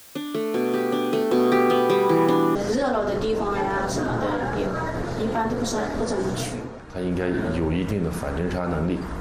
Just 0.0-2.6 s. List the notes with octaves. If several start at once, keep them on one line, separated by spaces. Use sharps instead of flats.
D4
A3
B2
G4
D4
A3
B2
G4
B3
G3
E3
D4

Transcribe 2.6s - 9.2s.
热闹的地方呀什么的，也一般都不是不怎么去。他应该有一定的反侦查能力，